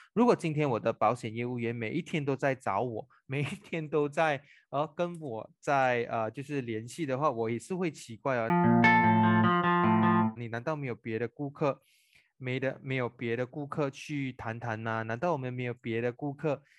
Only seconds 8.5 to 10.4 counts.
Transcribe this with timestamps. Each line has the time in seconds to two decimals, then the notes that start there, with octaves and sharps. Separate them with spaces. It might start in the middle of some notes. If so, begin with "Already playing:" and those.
Already playing: F3
8.64 A#2
8.84 F3 A4
9.04 A2
9.23 F3
9.44 F3
9.64 F3
9.84 A2
10.03 F3